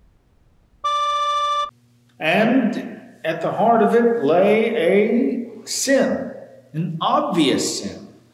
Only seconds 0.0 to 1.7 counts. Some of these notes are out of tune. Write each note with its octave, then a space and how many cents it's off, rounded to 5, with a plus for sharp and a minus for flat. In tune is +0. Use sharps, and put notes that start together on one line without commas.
D5 -15 D6 +5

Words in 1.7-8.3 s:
and at the heart of it lay a sin, an obvious sin.